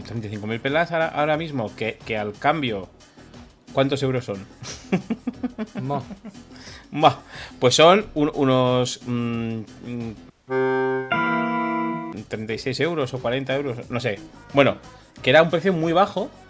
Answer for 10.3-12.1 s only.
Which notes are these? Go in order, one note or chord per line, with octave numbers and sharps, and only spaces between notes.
C3
E3 A#3 E4 F5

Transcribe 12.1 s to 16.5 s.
36 euros o 40 euros, no sé. Bueno, que era un precio muy bajo